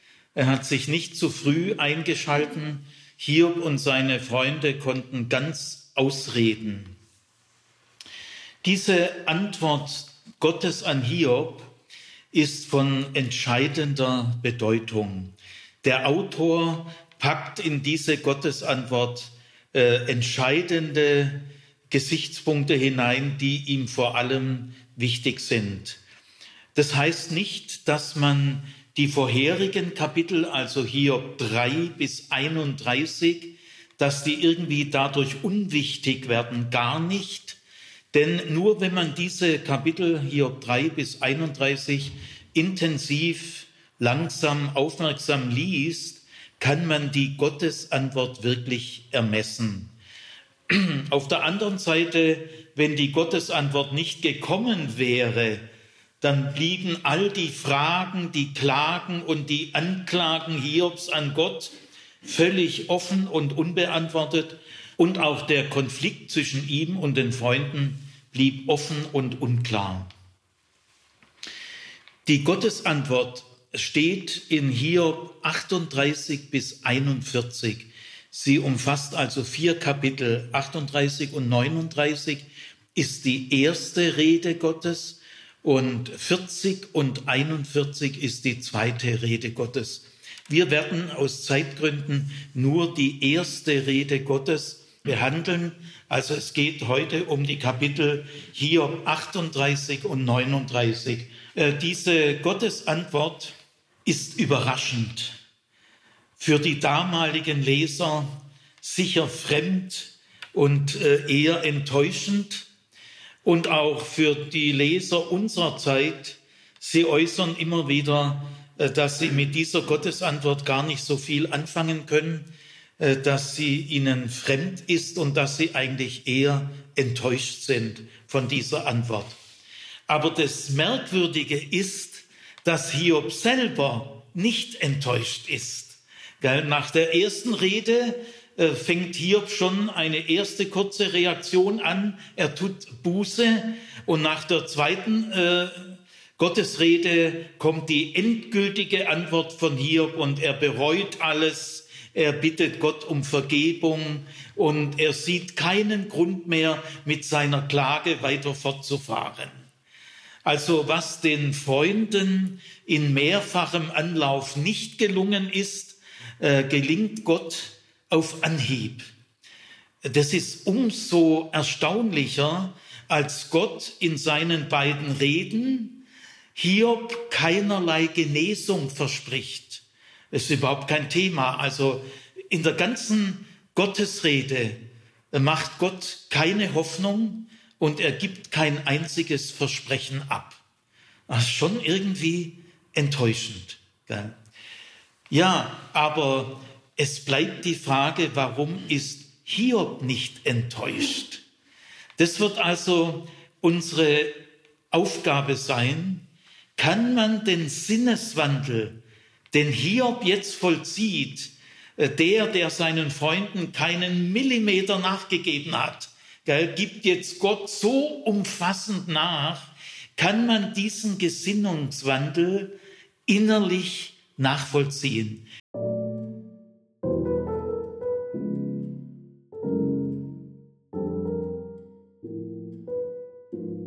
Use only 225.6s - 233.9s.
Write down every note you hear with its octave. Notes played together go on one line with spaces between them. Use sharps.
A#2 F#3 A3 D5
E2 B2 G3 A#3 C5
B4
A4
A#4
B4
C#3 F3 G#3 B3
A4
F#2 C#3 E3 G#3 A#4
F2 D3 G3 A4
A#4
A2 F3 A#3
B4
G#2 F3 A#3